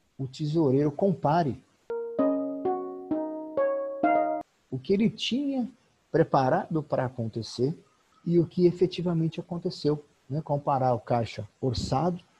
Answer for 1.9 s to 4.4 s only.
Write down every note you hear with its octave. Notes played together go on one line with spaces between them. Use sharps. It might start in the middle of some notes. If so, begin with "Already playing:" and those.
Already playing: A#4
C#4 D#5
F#4
D#4
C#5
D#4 F5
D#5